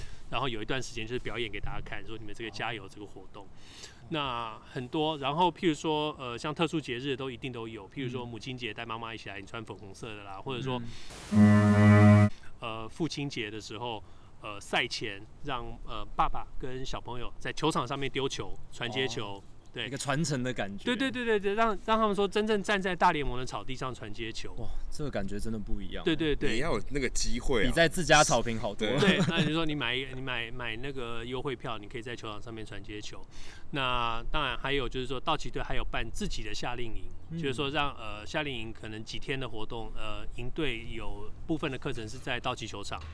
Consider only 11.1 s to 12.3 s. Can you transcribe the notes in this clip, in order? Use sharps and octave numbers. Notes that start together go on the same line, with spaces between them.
G#2
G#2